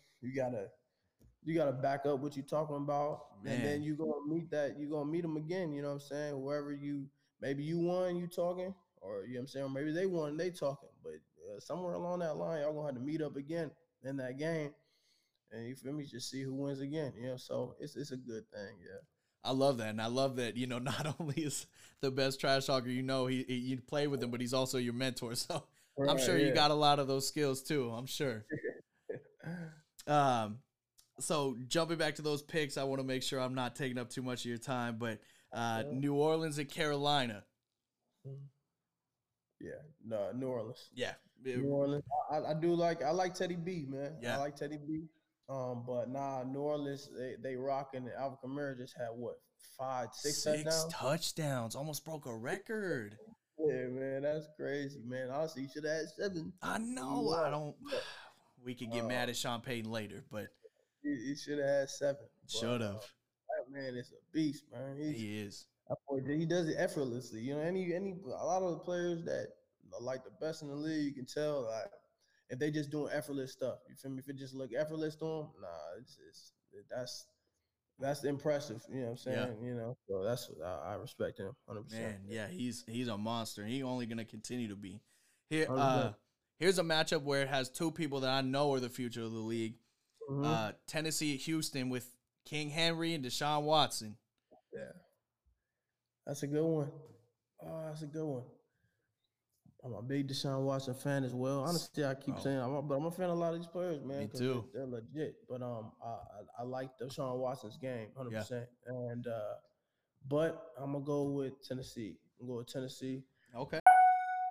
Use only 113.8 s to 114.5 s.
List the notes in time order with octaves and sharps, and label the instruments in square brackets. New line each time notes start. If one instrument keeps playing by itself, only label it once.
[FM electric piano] F#5